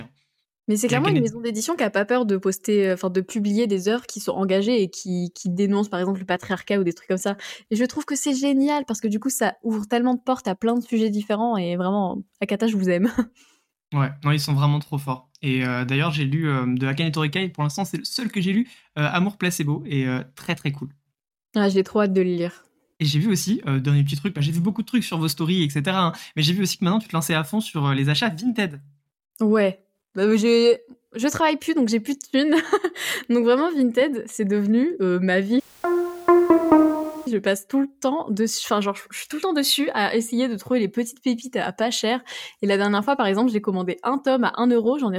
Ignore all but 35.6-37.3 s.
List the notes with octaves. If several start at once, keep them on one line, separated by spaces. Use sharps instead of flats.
F4
F4
E4
D#4